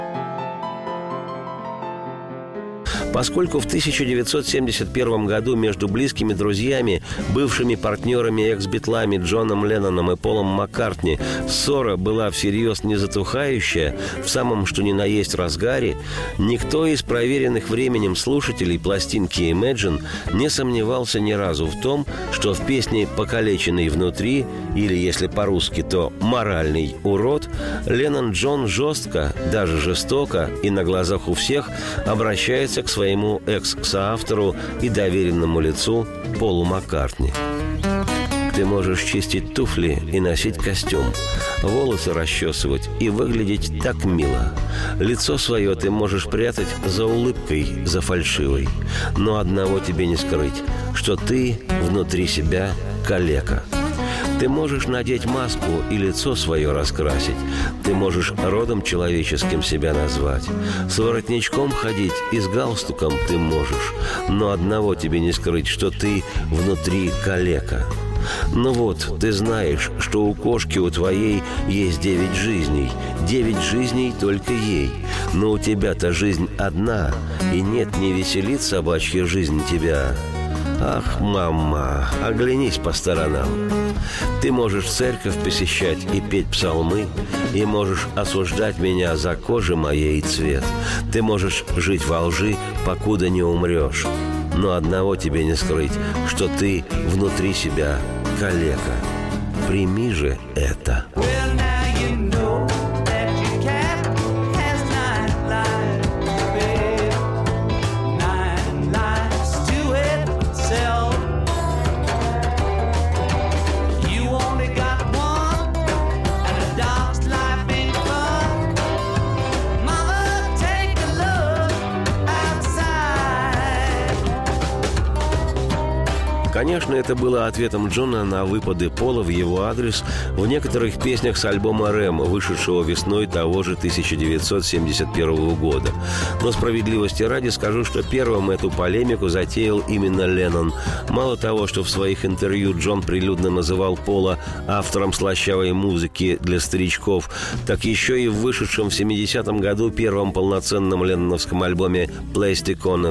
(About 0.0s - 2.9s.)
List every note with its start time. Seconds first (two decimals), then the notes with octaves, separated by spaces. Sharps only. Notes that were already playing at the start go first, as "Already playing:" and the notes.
Already playing: F3 A3 G#5
0.14 C3 G#5
0.38 C3 A5
0.63 A3 B5
0.87 F3 B5
1.10 C3 C6
1.28 C6
1.35 C3
1.47 B5
1.58 A3
1.65 A#5
1.82 F3 A5
2.06 C3
2.30 C3
2.55 G#3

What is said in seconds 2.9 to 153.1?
Поскольку в 1971 году между близкими друзьями, бывшими партнерами экс-битлами Джоном Ленноном и Полом Маккартни ссора была всерьез не затухающая, в самом что ни на есть разгаре, никто из проверенных временем слушателей пластинки Imagine не сомневался ни разу в том, что в песне «Покалеченный внутри» или, если по-русски, то «Моральный урод» Леннон Джон жестко, даже жестоко и на глазах у всех обращается к своему экс-соавтору и доверенному лицу Полу Маккартни. Ты можешь чистить туфли и носить костюм, волосы расчесывать и выглядеть так мило. Лицо свое ты можешь прятать за улыбкой, за фальшивой. Но одного тебе не скрыть, что ты внутри себя калека. Ты можешь надеть маску и лицо свое раскрасить. Ты можешь родом человеческим себя назвать. С воротничком ходить и с галстуком ты можешь. Но одного тебе не скрыть, что ты внутри калека. Ну вот, ты знаешь, что у кошки у твоей есть девять жизней. Девять жизней только ей. Но у тебя-то жизнь одна, и нет, не веселит собачья жизнь тебя. Ах, мама, оглянись по сторонам. Ты можешь церковь посещать и петь псалмы, и можешь осуждать меня за кожи моей цвет. Ты можешь жить во лжи, покуда не умрешь. Но одного тебе не скрыть, что ты внутри себя калека. Прими же это. Well, Конечно, это было ответом Джона на выпады Пола в его адрес в некоторых песнях с альбома «Рэм», вышедшего весной того же 1971 года. Но справедливости ради скажу, что первым эту полемику затеял именно Леннон. Мало того, что в своих интервью Джон прилюдно называл Пола автором слащавой музыки для старичков, так еще и в вышедшем в 70-м году первом полноценном ленноновском альбоме «Plastic on a